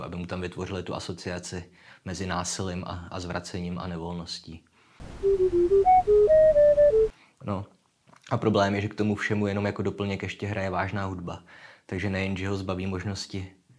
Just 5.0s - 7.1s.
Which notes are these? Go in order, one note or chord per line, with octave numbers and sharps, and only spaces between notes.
G4
F#4
F4
G4
F#5
G#4
D#5
D5
D5
A4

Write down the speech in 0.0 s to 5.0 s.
aby mu tam vytvořili tu asociaci mezi násilím a, a zvracením a nevolností.